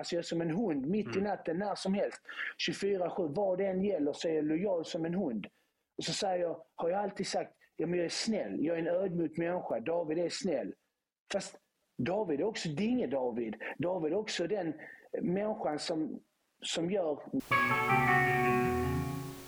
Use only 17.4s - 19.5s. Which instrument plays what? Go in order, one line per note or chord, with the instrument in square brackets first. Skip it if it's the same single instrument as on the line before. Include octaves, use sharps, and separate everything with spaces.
[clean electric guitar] B2 C#5
B2 A4
C#2 G4
C#2 F#4
B2
B2
E2
C#3